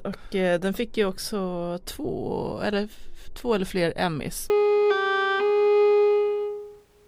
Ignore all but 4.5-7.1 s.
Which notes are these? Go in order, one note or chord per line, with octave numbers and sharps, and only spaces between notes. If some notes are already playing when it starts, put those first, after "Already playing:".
Already playing: G#4
G4
G#4